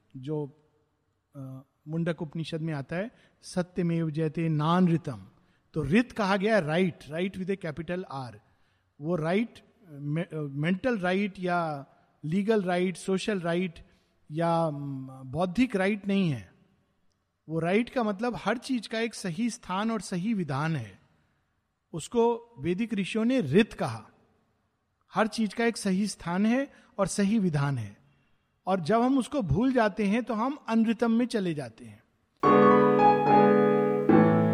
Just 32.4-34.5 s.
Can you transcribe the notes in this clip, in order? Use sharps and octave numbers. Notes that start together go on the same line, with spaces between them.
D3 G#3 B3 C#6
C#6
B5
G#5
D3 G#3 B3 G#5
A2 E3 A3